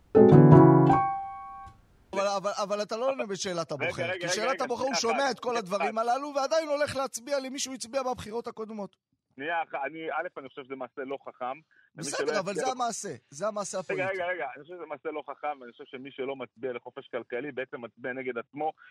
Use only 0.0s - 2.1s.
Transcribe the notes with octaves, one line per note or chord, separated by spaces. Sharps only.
B2 F#3 G#3 C4 A4
D3 E3 F#3 B3
C#3 E3 E4 F#4
G5 C#6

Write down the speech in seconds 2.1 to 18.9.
אבל, אבל, אבל אתה לא עונה בשאלת הבוחר. רגע, כי רגע, שאלת רגע, הבוחר, הוא שנייה שומע את כל הדברים. הללו, ועדיין הולך להצביע למי שהוא הצביע בבחירות הקודמות. שנייה אני, א', אני חושב שזה מעשה לא חכם. בסדר, אבל זה המעשה. זה המעשה רגע, הפוליטי. רגע, רגע, אני חושב שזה מעשה לא חכם, ואני חושב שמי שלא מצביע לחופש כלכלי בעצם מצביע נגד עצמו.